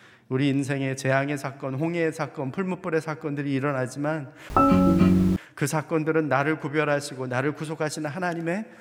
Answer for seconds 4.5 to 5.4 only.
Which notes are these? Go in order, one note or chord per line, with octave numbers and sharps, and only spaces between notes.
C#4 E6
F#2
E3
F#2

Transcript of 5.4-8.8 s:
그 사건들은 나를 구별하시고 나를 구속하시는 하나님의